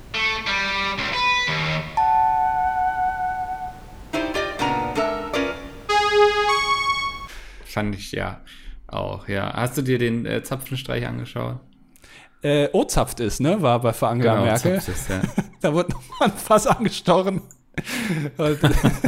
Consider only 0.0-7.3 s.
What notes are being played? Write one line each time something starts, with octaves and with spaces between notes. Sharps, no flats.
A3
G3
C#2
B4
D#2
F#5 A5
D#4 E4 G4 C5 D5
F4 G4 D5 D#5
A#2 C#3 B3 D4 A#4 A#5
G#3 D4 A4 A#4 E5
C#4 F4 A#4 B4 D5
G#4
C#6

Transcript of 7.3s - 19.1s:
fand ich ja auch, ja. Hast du dir den äh, Zapfenstreich angeschaut? Äh, O-Zapft ist, ne, war bei für Angela Merkel. Zapf ist, ja. Da wird nochmal ein Fass angestochen.